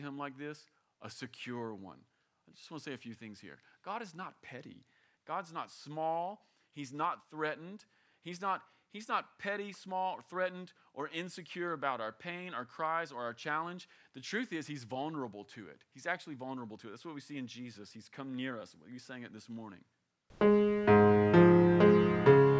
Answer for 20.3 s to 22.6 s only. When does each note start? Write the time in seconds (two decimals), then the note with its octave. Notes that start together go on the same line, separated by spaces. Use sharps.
20.41 G#3
20.87 G#2
21.34 F3
21.80 G#3
22.26 C#3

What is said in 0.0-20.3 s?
him like this? A secure one. I just want to say a few things here. God is not petty. God's not small. He's not threatened. He's not, he's not petty, small, threatened, or insecure about our pain, our cries, or our challenge. The truth is, he's vulnerable to it. He's actually vulnerable to it. That's what we see in Jesus. He's come near us. We sang it this morning.